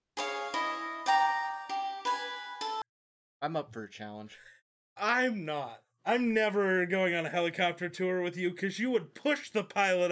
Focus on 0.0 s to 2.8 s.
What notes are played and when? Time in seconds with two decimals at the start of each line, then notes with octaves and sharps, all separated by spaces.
0.17 G#4 C#5 F5
0.54 E4 D#5
1.06 D5 G5 A#5
1.69 G4
2.05 B4 G#5
2.61 A4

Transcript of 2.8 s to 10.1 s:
I'm up for a challenge. I'm not. I'm never going on a helicopter tour with you because you would push the pilot